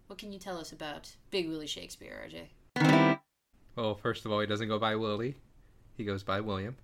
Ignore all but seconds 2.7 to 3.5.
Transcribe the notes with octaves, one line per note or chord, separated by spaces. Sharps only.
D#3 G3 B3 C4 E4